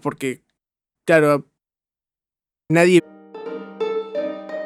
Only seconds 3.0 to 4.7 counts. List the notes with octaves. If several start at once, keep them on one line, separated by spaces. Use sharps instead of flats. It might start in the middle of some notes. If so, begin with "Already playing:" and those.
Already playing: G3 D#4 A#4
A4
G3 C4 D#4 A#4
A4
G3 C4 D#4 D5
D#5